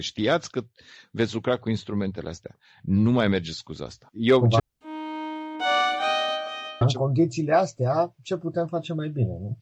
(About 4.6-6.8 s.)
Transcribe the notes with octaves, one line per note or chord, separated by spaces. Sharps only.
D#4
D5 F#5
D#5 G5
D#5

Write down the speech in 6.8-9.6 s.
în condițiile astea, ce putem face mai bine, nu?